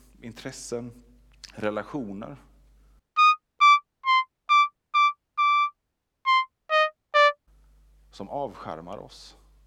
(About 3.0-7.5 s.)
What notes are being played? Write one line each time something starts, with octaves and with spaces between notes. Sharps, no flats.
D#6
D6
C6
D6
D6
D6
C6
D#5
D5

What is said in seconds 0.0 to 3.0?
intressen, relationer